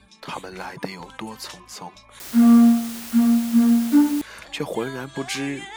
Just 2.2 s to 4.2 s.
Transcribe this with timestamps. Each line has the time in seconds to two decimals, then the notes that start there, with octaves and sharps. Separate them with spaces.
2.34 A#3
3.13 A#3
3.53 A#3
3.92 D4